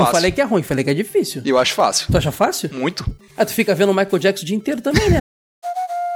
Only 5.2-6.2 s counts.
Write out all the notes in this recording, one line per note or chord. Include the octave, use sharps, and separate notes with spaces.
F5
F#5
F5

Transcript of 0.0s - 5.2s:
não falei que é ruim, falei que é difícil. Eu acho fácil. Tu acha fácil? Muito. Ah, tu fica vendo o Michael Jackson o dia inteiro também, né?